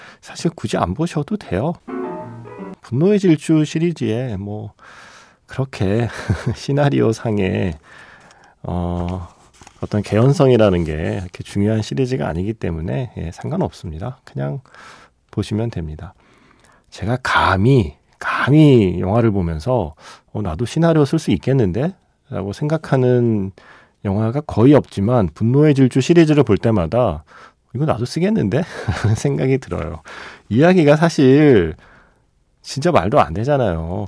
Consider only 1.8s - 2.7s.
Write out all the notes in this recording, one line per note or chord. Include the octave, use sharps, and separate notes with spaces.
A#3 C4 F4 F#4 A4
F3 E4 D#5 A5
A#2
G#4 A#4 B4
F#3 G3 D4